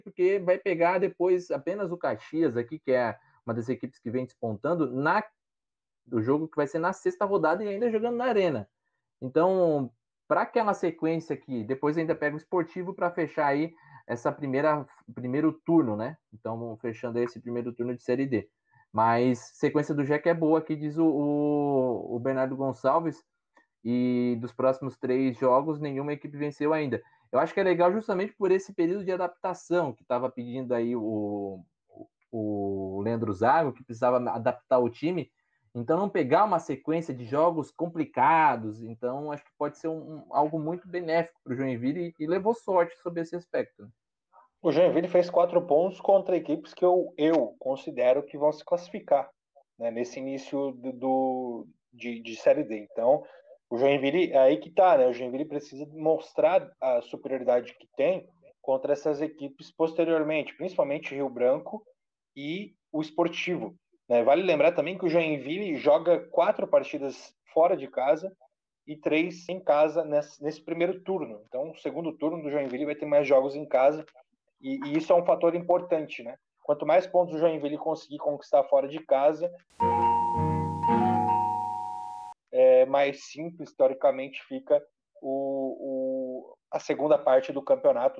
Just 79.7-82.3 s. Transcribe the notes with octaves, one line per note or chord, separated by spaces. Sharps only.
F#2 F3 A#3 A#5
G#5
A#5
F#2 D#3 A#3
A#5
G#2 F3 A#3 G#5
F#5
G#5
A#5